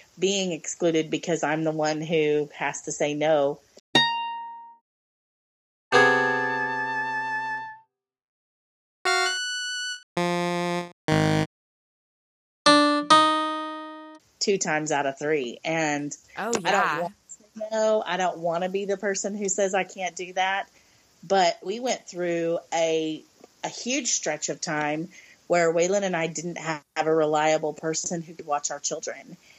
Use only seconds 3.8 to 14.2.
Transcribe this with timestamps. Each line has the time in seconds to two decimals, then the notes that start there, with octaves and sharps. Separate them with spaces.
3.95 A#5
5.93 C3 B3 G#4 A5 G6 G#6
9.05 F#4 F5 F6
9.26 F#6
10.17 F3
11.08 G#1 D#3
12.66 D4
13.11 D#4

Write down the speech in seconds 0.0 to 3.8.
being excluded because I'm the one who has to say no